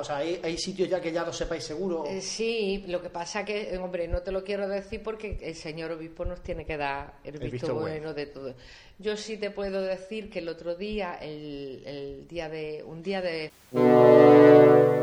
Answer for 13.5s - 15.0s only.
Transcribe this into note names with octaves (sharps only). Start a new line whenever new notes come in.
B2 D3